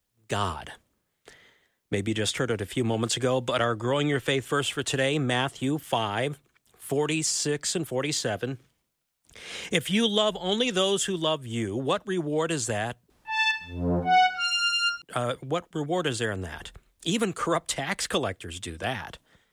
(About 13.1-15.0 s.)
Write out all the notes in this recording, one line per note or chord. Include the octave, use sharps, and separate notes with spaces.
A5
F2
F#5
F6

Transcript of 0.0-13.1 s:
God. Maybe you just heard it a few moments ago, but our Growing Your Faith verse for today, Matthew 5, 46 and 47. If you love only those who love you, what reward is that?